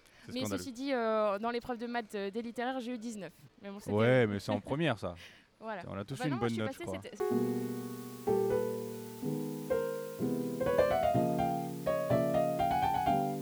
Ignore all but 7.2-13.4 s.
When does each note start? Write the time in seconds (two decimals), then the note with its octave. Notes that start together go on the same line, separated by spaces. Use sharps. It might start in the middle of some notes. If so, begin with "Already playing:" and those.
Already playing: F#4 G#4
7.30 B2 G3 A#3
8.27 A#2 G3 A#3 G4 A4
8.50 A4 B4
9.22 D#3 G#3 B3
9.70 A#4 C5
10.19 C3 E3 G#3 B3
10.60 C5
10.66 B4 C#5
10.78 C5 D5
10.90 E5 F#5
11.03 D#5 F5
11.14 C#3 F3 A#3 D#5 F5
11.38 F5 G5
11.86 C#5 D#5
12.10 C#3 F3 A#3 D5 E5
12.34 D#5 F5
12.59 F5 G5
12.71 F#5 G#5
12.82 G5 A5
12.94 F#5 G#5
13.06 D3 G3 B3 F5 G5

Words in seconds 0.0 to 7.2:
Mais scandaleux. ceci dit, euh, dans l'épreuve de maths euh, des littéraires, j'ai eu 19. Mais bon, c'était- Ouais, mais c'est en première ça. Voilà. On a tous Bah eu non, une bonne note, je crois.